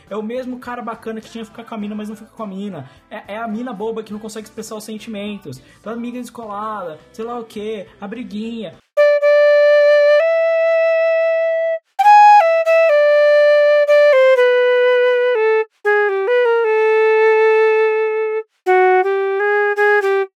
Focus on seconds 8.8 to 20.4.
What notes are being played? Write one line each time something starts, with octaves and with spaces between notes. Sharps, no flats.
D5
D5
E5
G5
G#5
E5
E5
D5
D5
C5
B4
A4
G#4
G4
B4
A#4
A4
F#4
G4
G#4
G#4
G4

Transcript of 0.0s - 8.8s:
É o mesmo cara bacana que tinha que ficar com a mina, mas não fica com a mina. É, é a mina boba que não consegue expressar os sentimentos. A amiga descolada, sei lá o que, a briguinha.